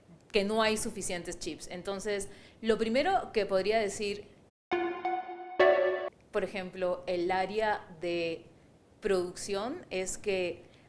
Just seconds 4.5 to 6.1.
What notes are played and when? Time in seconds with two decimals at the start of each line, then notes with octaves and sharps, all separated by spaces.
4.71 F4 F#5
5.05 F#5
5.60 F#4 C#5 D5 E5 F#5